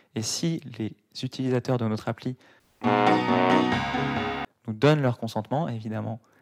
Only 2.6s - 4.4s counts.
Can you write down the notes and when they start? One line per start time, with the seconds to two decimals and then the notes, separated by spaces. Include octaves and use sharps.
2.84 G#2 B2
3.06 F#3 B3 D#4
3.28 F#2 B2
3.50 F#3 B3 D#4
3.72 C#2
3.94 C#3 B3
4.16 C#2